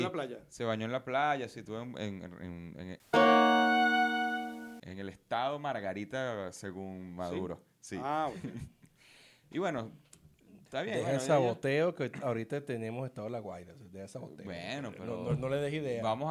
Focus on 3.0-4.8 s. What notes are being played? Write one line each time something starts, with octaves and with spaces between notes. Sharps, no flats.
A#3 D#4 C#5 F#5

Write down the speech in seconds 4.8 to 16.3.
en- el estado Margarita según Maduro. Sí. Ah. Y bueno, está bien. Deja bueno, el saboteo que ahorita tenemos Estado de la Guaira. Deja el saboteo. Bueno, No- pero No, no le des idea. Vamos